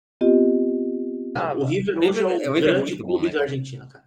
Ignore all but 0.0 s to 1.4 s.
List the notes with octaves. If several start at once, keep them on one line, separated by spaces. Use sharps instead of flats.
B3 C4 F4 G4 D#5